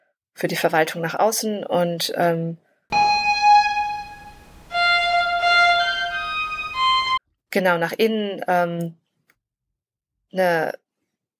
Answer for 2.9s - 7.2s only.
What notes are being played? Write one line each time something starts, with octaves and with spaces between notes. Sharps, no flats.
G#5
F5
F5
G6
D#6
C6